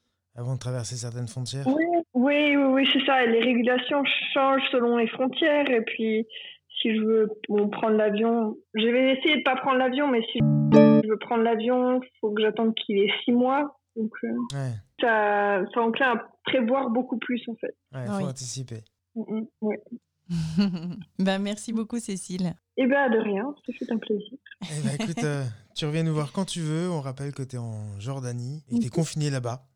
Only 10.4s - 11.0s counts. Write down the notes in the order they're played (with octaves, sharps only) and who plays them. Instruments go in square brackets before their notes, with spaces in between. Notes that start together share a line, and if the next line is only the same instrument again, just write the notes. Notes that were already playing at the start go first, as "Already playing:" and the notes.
Already playing: [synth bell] D3 A3 D4
A3 D4 A4 D5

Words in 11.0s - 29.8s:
je veux prendre l'avion, il faut que j'attende qu'il ait six mois. Donc, euh, Ouais, ça, ça enclin à prévoir beaucoup plus, en fait. ouais, Ah faut oui. anticiper. Ben, merci beaucoup, Cécile. Eh ben, de rien. C'était un plaisir. Eh ben, écoute, euh, tu reviens nous voir quand tu veux. On rappelle que tu es en Jordanie et que tu es confiné là-bas.